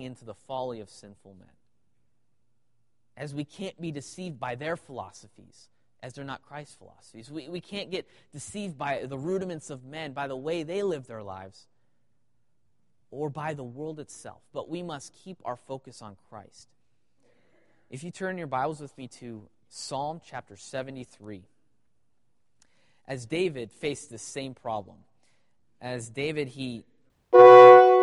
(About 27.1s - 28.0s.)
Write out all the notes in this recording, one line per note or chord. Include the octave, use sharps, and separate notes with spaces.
F#4 B4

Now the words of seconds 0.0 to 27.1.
into the folly of sinful men. As we can't be deceived by their philosophies, as they're not Christ's philosophies. We, we can't get deceived by the rudiments of men, by the way they live their lives, or by the world itself. But we must keep our focus on Christ. If you turn your Bibles with me to Psalm chapter 73, as David faced the same problem, as David, he,